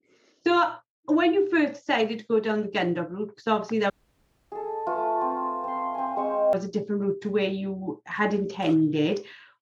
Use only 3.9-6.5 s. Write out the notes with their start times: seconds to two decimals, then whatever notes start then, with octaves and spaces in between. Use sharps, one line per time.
4.52 G#4 A4
4.86 A3 F4 A4 B4
5.21 C4
5.64 C4 C6
5.95 C4 G#5
6.17 G#3 C4 C5 C#6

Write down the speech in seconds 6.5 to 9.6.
was a different route to where you had intended,